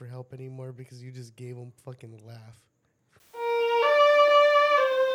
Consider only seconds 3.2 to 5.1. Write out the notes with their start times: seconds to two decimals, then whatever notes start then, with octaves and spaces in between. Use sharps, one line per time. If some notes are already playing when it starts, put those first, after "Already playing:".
3.36 A#4
3.83 D5
4.30 D5
4.78 C5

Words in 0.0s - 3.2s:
help anymore because you just gave him fucking laugh.